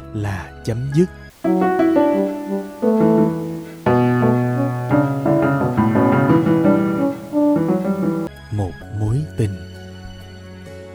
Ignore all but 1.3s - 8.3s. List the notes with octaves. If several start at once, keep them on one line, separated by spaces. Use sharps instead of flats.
F#3 E4
F#4
E4
D4
G3
G3
A3 B3
E3
E3
B2
B2 A3
C#4
C#3 D4
D3 E4
C#3
B2
A2
B2 C#4
C#3
E3
E3
G3 D4
C#4
D4
E3
F#3
G3
E3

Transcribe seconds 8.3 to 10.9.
một mối tình.